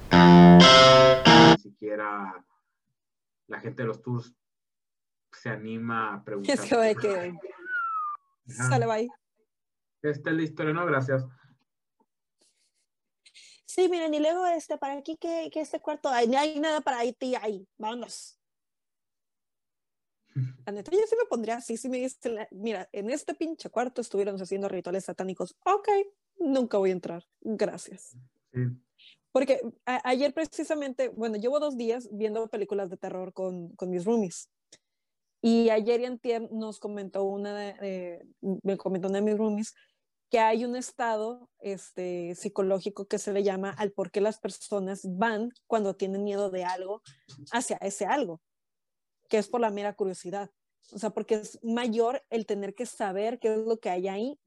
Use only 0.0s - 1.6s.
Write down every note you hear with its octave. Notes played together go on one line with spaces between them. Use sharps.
F2
C5 E5
E3 A#3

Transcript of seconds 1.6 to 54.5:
siquiera la gente de los tours se anima a preguntar. Es que, Sale, bye. Esta es la historia, ¿no? Gracias. Sí, miren, y luego este, para aquí que, que este cuarto, hay, no hay nada para ti ahí, vámonos. La neta, yo sí me pondría así, si me dice, mira, en este pinche cuarto estuvieron haciendo rituales satánicos. Ok, nunca voy a entrar. Gracias. Sí. Porque ayer precisamente, bueno, llevo dos días viendo películas de terror con, con mis roomies. Y ayer y nos comentó una de, me comentó una de mis roomies que hay un estado este, psicológico que se le llama al por qué las personas van cuando tienen miedo de algo hacia ese algo, que es por la mera curiosidad. O sea, porque es mayor el tener que saber qué es lo que hay ahí